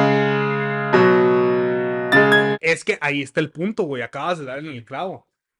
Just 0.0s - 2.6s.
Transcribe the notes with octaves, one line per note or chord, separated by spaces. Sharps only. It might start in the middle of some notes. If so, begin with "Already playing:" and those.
Already playing: C#3 G#3
B2 F#3
C#3 G#3 A6
G#6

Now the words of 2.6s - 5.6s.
es que ahí está el punto, güey. Acabas de dar en el clavo.